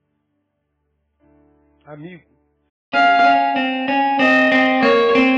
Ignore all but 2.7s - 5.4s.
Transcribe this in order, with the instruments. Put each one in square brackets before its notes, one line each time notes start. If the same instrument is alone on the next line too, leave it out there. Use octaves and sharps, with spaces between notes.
[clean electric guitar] C#4 [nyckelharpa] F5
[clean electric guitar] C#4
C4
C#4
[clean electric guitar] C4 [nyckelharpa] D#5
[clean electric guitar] C4
[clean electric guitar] A#3 [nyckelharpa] C#5
[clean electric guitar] C4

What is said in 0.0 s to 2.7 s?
Amigo.